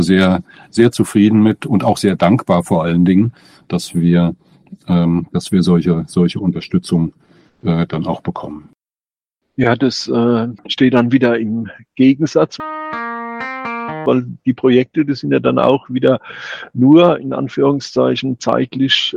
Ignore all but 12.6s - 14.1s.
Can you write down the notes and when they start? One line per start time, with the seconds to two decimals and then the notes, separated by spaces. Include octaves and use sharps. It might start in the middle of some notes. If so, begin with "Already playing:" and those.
Already playing: D#4
12.93 A#3
13.40 C4
13.65 A#3
13.88 D#3